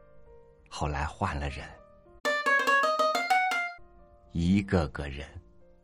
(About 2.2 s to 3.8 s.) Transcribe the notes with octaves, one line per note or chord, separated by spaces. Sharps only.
D5
C#5
C5
C#5
D#5
D#5
F5
F#5
F5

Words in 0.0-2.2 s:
后来换了人，